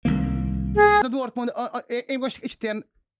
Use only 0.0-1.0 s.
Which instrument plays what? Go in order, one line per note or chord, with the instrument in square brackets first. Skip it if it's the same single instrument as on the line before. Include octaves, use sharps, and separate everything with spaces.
[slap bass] C2 D#3 A#3
[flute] G#4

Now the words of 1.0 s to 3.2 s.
a Dortmund, a, a, én én most kicsit ilyen,